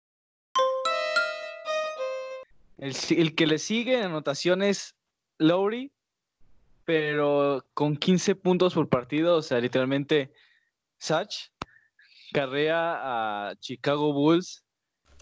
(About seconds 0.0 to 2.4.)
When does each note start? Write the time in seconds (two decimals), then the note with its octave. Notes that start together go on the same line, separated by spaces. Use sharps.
0.56 C5 C6
0.85 D#5 E5 E6
1.16 F6
1.66 D#5 D#6
1.98 C5